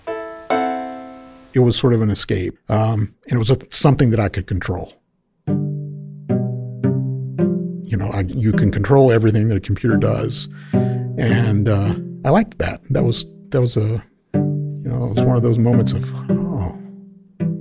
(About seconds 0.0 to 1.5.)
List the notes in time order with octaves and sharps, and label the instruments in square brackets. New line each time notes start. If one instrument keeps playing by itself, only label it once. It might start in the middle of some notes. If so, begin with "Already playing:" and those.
[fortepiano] E4 A4
[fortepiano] C4 E4 A4 [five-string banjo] F#5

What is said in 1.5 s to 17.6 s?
it was sort of an escape, um, and it was a, something that I could control. You know, I, you can control everything that a computer does, and uh, I liked that. That was that was a you know it was one of those moments of oh,